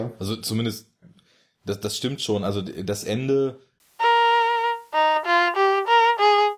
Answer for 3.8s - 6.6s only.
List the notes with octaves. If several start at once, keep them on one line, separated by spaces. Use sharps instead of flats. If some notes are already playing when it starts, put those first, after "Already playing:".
A#4
D#4
F4
G4
A#4
G#4